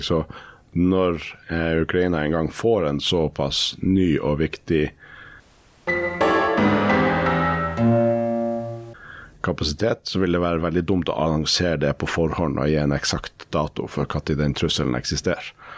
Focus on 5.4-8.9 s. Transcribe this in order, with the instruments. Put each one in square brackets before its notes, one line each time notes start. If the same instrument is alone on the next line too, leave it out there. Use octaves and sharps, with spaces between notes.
[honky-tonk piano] F3 B6
E4 F4 G4 A4 C#5 D5
D2 G#2 B3 D4
G#1 E2 G4 C5 B6
E2 E6 A#6
[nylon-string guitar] A#2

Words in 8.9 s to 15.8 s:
kapasitet, så vil det være veldig dumt å annonsere det på forhånd og gi en eksakt dato for når den trusselen eksisterer.